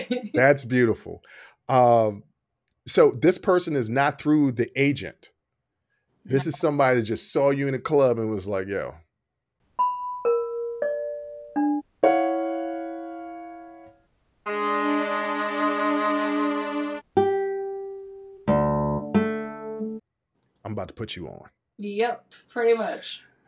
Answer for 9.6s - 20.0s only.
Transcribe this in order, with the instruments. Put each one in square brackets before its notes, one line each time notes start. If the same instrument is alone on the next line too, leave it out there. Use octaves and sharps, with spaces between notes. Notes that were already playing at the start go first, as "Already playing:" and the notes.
[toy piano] B5
A#4
D5
D4
[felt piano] E4 C#5 F5 F#5
[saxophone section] G#3 [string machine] D4
[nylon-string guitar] G4
D2
A3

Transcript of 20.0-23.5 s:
I'm about to put you on." Yep, pretty much.